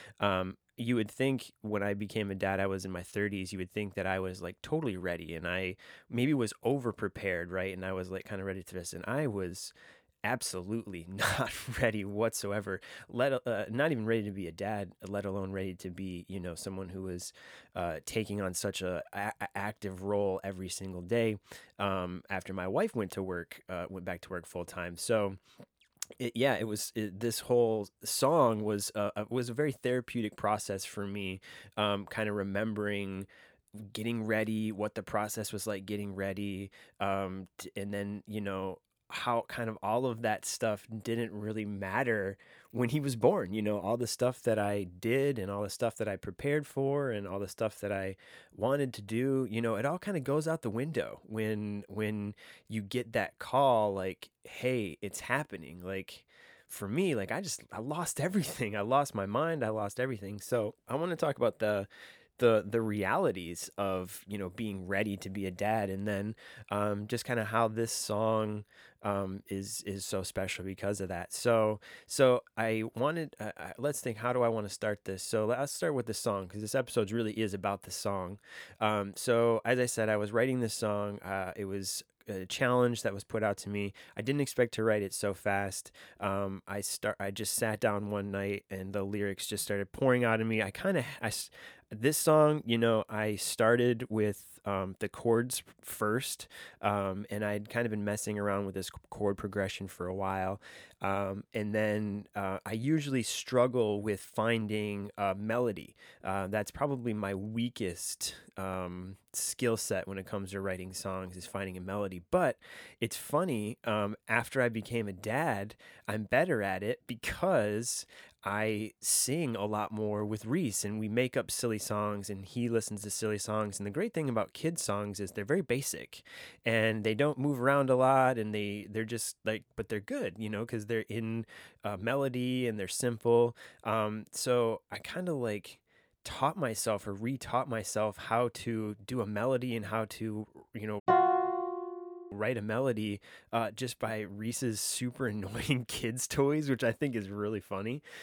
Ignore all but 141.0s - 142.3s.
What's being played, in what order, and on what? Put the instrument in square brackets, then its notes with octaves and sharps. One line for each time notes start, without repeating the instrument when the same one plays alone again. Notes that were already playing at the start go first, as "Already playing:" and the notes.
[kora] F4 F#4